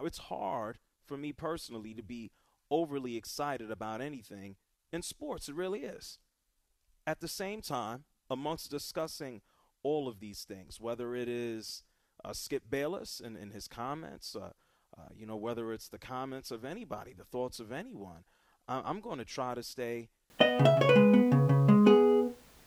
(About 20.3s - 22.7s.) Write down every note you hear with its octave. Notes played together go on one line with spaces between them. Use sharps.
B3 D#5
C#3
E5
C#3 C#5
B4
G#3
B3
C#3
C#3
G#3
B3 G#4